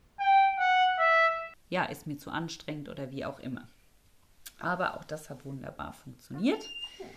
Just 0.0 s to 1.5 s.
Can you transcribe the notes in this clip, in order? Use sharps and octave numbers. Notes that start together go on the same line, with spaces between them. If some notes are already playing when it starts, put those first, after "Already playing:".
G5
F#5
E5